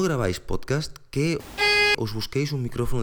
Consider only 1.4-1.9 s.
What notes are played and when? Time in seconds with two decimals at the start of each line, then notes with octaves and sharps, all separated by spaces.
1.59 G#4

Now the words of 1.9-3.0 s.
os busquéis un micrófono